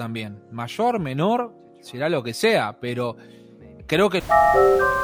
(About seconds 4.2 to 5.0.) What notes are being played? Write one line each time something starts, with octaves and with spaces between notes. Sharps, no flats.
E5 F5 G#5 D6 E6 A#6
G4 C5 D5 F#5 E6
C#5 C6 D6 G6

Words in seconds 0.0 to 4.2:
también. Mayor, menor, será lo que sea, pero creo que